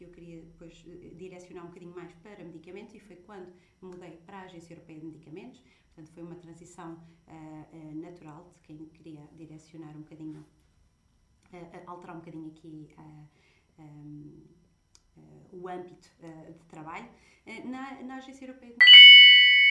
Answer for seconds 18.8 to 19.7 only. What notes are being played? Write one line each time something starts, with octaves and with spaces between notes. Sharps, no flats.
B6
F#7
C#7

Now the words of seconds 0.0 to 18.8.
eu queria depois direcionar um bocadinho mais para medicamentos, e foi quando mudei para a Agência Europeia de Medicamentos. Portanto, foi uma transição natural de quem queria direcionar um bocadinho uh, alterar um bocadinho aqui um, Uh, o âmbito uh, de trabalho. Uh, na, na, Agência Europeia de